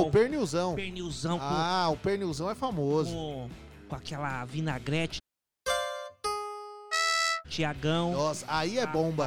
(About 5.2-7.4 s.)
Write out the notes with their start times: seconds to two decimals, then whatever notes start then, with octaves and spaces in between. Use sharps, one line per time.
5.66 C5 D5 F5
6.24 G#4
6.92 E5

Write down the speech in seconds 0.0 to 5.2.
o pernilzão. Pernilzão com, Ah, o pernilzão é famoso. com, com aquela vinagrete,